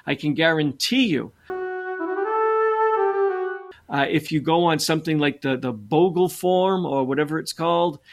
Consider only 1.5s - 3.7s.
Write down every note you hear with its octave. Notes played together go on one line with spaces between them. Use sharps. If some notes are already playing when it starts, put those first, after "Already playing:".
Already playing: F#4
E4
F#4
G4
A4
A4
G4
G4
F#4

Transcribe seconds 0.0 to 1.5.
I can guarantee you